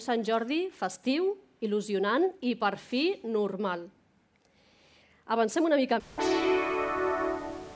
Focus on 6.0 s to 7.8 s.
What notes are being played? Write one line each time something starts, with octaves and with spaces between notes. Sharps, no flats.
D4 E4 F#4 A4 D#5 E5